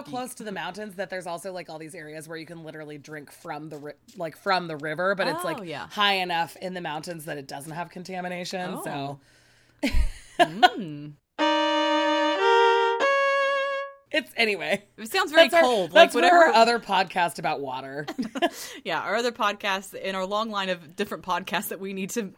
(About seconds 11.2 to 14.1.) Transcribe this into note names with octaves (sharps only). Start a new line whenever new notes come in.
D#4 D5
G4 A#4
C#5